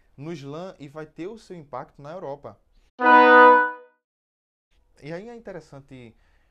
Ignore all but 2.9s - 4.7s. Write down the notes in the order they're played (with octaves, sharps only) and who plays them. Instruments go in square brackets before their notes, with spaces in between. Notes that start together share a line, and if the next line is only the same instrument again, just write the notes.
[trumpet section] B3 D#4 B4